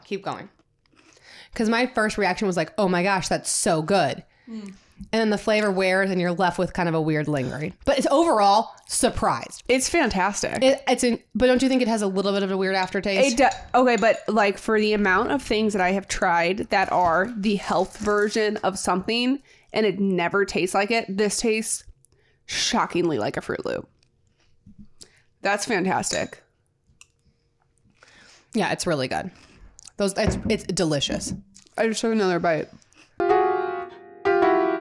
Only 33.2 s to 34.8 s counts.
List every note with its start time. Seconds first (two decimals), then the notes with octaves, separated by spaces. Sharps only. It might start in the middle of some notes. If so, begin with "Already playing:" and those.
Already playing: F4 G4
33.29 F#4 G#4
34.25 F4 G4
34.42 E4 F#4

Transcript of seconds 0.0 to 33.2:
Keep going. Because my first reaction was like, oh my gosh, that's so good. Hmm. And then the flavor wears and you're left with kind of a weird lingering. But it's overall surprised. It's fantastic. It, it's in, but don't you think it has a little bit of a weird aftertaste? It do- okay, but like for the amount of things that I have tried that are the health version of something, and it never tastes like it, this tastes shockingly like a Froot Loop. That's fantastic. yeah, it's really good. Those it's it's delicious. I just took another bite.